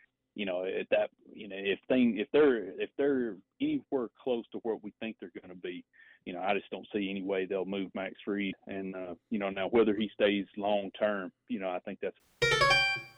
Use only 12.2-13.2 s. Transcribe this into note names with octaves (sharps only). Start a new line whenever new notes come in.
A#4
A4
C#5
G5